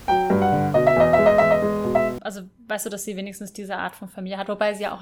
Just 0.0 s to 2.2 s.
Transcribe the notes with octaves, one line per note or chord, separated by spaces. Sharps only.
F#3 G5
G2
F#5
D3
B2 D#5
E5
E2 D#5
E5
G#3
D#5
E2 E5
D#5
G#3
B2
E5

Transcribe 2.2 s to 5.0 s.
Also weißt du, dass sie wenigstens diese Art von Familie hat, wobei sie ja auch